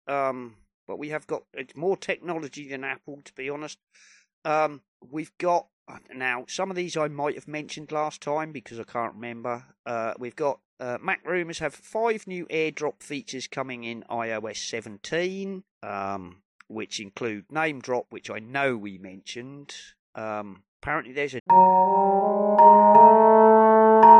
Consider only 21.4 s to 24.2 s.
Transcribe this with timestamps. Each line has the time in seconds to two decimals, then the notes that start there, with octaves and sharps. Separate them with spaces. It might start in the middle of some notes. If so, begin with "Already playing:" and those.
21.49 F#3 A#5
21.85 G3
22.22 G#3
22.58 G#3 A#5
22.94 A3 A#5
24.03 A#5